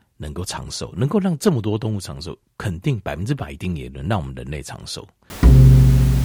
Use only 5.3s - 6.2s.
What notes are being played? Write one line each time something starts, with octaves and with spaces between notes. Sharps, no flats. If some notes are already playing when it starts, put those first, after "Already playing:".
A#1 C3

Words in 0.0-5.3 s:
能够长寿，能够让这么多动物长寿，肯定百分之百一定也能让我们人类长寿。